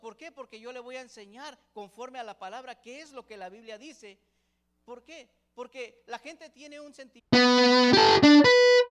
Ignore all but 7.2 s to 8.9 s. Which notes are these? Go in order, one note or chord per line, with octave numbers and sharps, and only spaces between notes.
B3
G4 A4
D4
B4